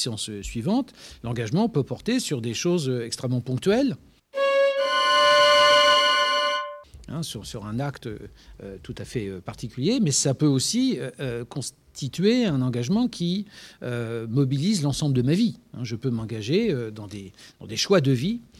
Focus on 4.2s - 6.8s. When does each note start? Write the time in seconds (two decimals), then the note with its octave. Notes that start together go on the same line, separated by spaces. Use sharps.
4.36 C#5
4.80 D5 C6 F#6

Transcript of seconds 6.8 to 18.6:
hein, sur, un acte euh, tout à fait euh, particulier, mais ça peut aussi constituer un engagement qui euh, mobilise l'ensemble de ma vie. Hein. je peux m'engager euh, dans, des, dans, des, choix de vie